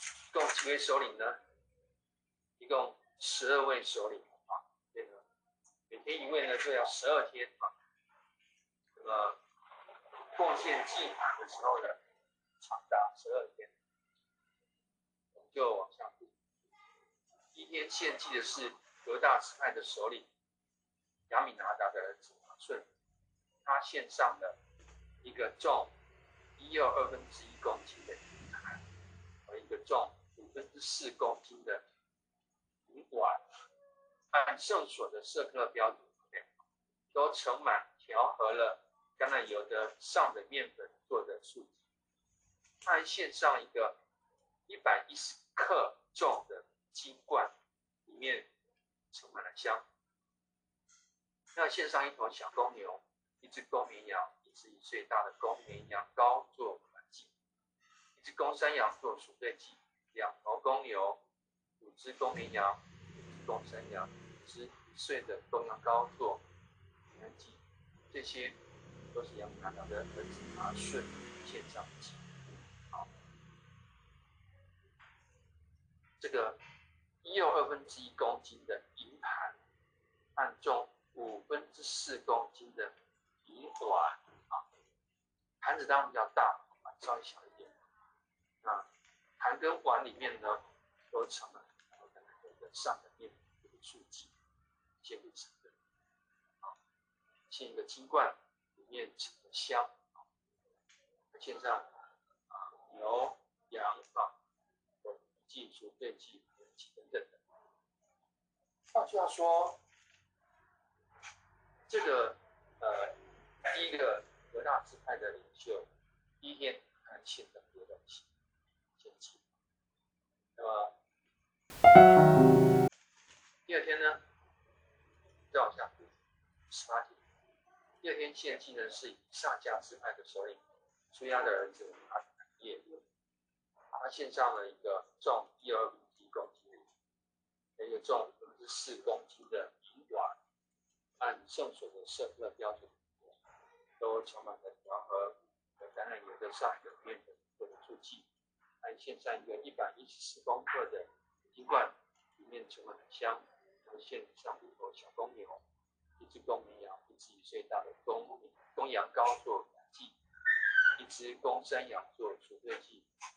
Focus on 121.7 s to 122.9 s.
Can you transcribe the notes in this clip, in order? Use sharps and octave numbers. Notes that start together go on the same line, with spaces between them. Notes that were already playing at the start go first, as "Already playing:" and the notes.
F5
F#3 E5 F#5
D#3
C3
C3